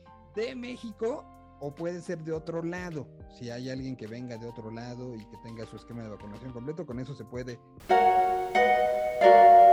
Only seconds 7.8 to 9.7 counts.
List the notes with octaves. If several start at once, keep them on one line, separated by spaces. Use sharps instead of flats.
F#4 A#4 C#5 F#5
B4 D#5 F#5
F#4 A#4 D5 F5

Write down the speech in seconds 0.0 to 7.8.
de México o puede ser de otro lado. Si hay alguien que venga de otro lado y que tenga su esquema de vacunación completo, con eso se puede,